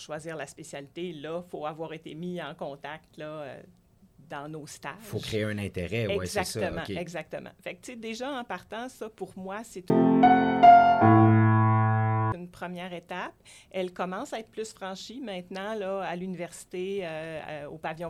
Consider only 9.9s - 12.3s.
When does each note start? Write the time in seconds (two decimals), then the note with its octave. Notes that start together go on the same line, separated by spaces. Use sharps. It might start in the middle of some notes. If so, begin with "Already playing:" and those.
Already playing: C3 F3 A3
10.23 F#5
10.63 F5
11.01 A2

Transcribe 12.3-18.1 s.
une première étape. Elle commence à être plus franchie maintenant, là, à l'université, euh, euh, au pavillon